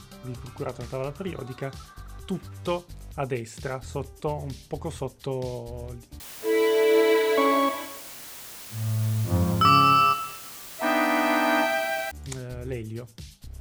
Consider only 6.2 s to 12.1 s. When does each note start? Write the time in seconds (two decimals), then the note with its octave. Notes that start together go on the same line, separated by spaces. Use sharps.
6.44 D4 E4 A4
7.37 C#4 C#5 C#6
8.71 A2
9.27 F2 G#2
9.61 C#3 D6 E6
10.81 B3 D4 D#4 E5 G5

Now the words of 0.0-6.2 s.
vi procurate la tavola periodica, tutto a destra, sotto, un poco sotto